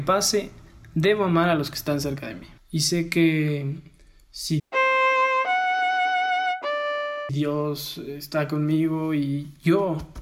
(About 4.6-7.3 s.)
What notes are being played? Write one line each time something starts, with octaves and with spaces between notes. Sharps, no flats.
C5
F#5
D5